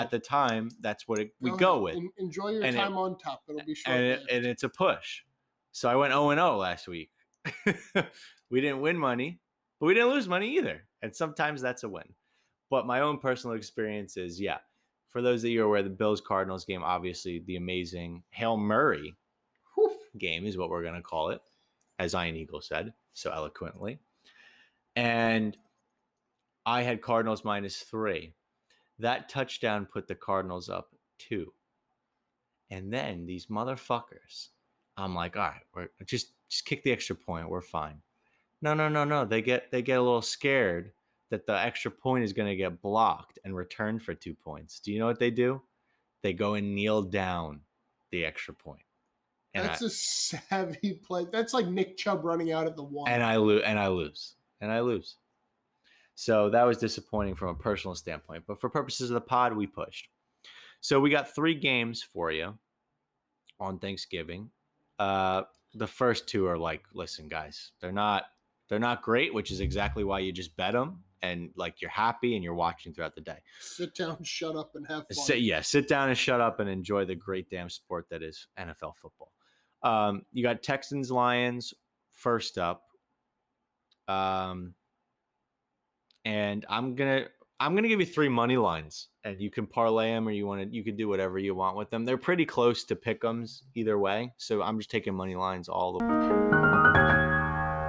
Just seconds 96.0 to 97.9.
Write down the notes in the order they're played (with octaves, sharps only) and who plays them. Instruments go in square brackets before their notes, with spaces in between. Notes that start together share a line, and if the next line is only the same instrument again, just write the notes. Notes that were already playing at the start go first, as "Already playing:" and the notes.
Already playing: [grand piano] A#3
D#4
G#3
[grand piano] D#3 [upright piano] F#6
[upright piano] F6
[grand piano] D#3 [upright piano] D#6
[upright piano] F#6
[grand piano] D#2 [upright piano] G#6
[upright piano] G#6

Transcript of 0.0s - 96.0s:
at the time. That's what it, we Go go with, En- enjoy your And it- time on top. It'll be short. and, it, and it's a push. So I went 0 and 0 last week. we didn't win money, but we didn't lose money either. And sometimes that's a win. But my own personal experience is, yeah. For those of you who are aware, the Bills Cardinals game, obviously the amazing Hail Murray game is what we're going to call it, as Iron Eagle said so eloquently. And I had Cardinals minus three. That touchdown put the Cardinals up two. And then these motherfuckers, I'm like, all right, we're just just kick the extra point. We're fine. No, no, no, no. They get they get a little scared that the extra point is going to get blocked and returned for two points. Do you know what they do? They go and kneel down the extra point. And That's I, a savvy play. That's like Nick Chubb running out at the one. and I lose and I lose and I lose. So that was disappointing from a personal standpoint, but for purposes of the pod, we pushed. So we got three games for you on Thanksgiving. Uh, the first two are like, listen, guys, they're not they're not great, which is exactly why you just bet them and like you're happy and you're watching throughout the day. Sit down, shut up, and have fun. Sit, yeah, sit down and shut up and enjoy the great damn sport that is NFL football. Um, you got Texans Lions first up, um, and I'm gonna I'm gonna give you three money lines, and you can parlay them, or you want to you can do whatever you want with them. They're pretty close to pick'ems either way, so I'm just taking money lines all the